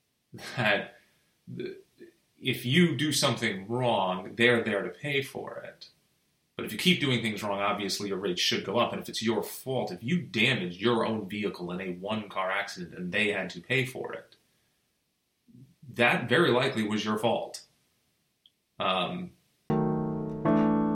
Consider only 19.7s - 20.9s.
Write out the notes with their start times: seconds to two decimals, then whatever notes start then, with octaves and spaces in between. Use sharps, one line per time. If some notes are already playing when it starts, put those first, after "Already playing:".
Already playing: D#3 F#3 A3
20.45 E3 A3 D4